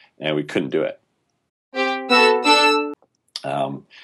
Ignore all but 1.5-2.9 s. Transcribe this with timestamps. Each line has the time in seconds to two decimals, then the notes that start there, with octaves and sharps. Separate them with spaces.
1.75 C4 G4
2.10 B3 F#4 A4 E6
2.45 D4 A4 E6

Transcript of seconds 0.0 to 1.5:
and we couldn't do it.